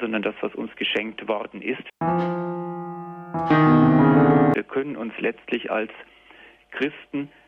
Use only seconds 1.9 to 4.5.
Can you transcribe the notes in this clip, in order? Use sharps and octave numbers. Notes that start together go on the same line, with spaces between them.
E3
F3
E3
D#3
B2
C3
C#3
D3
D3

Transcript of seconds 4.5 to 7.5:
Wir können uns letztlich als Christen